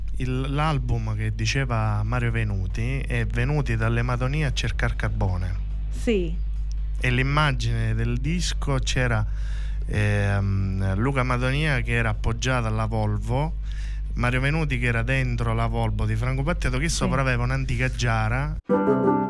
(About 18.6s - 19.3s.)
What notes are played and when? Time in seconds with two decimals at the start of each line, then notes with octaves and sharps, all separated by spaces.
18.69 G3 B4
18.73 D4
18.87 C3 G#4
19.04 G3 D4 G4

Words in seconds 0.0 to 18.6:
il- l'album che diceva Mario Venuti è Venuti dalle Madonie a cercare carbone. Sì. E l'immagine del disco c'era ehm, Luca Madonia che era appoggiata alla Volvo. Mario Venuti che era dentro la Volvo di Franco Battiato che sopra aveva un'antica giara